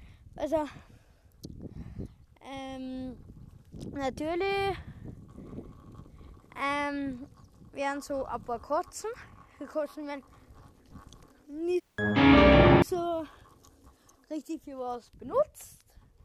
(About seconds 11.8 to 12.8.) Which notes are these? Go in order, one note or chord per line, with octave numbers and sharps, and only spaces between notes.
G#2 G#6
E2 C#3 A#3 C#4 D#4
B1 G3 A3 D5
A2 C3 D#3 F3 A3 D4 G5
F#2 C#3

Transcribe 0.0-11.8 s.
Also, ähm, natürlich ähm, werden so ein paar Katzen. Die Katzen werden nie